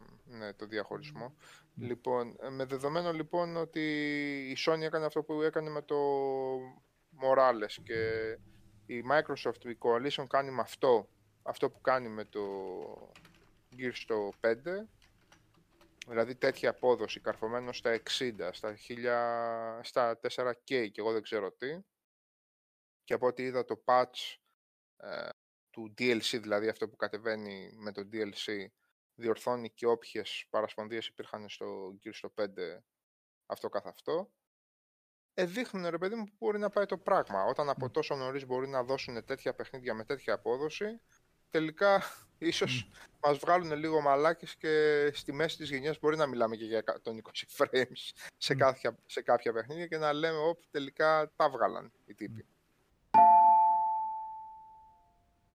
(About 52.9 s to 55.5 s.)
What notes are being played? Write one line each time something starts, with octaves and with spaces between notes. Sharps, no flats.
F5 A5